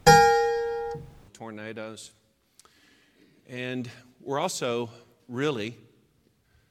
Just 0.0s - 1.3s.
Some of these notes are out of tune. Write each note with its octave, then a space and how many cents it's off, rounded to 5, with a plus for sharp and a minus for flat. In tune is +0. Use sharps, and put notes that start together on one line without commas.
A#4 +0 G#5 -40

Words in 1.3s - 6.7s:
tornadoes. And we're also really